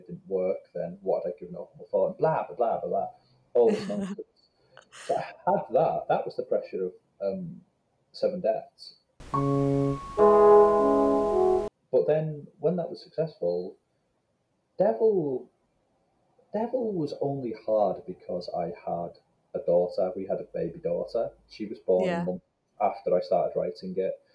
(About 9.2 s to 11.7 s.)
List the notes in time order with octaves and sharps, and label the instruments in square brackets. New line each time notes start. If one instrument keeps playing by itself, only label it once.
[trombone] C#3 [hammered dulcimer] C#6
[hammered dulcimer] E3 G#3 [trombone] G#4
[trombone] C#4
F#4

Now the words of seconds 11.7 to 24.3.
But then when that was successful, Devil, Devil was only hard because I had a daughter. We had a baby daughter. She was born Yeah. a month after I started writing it.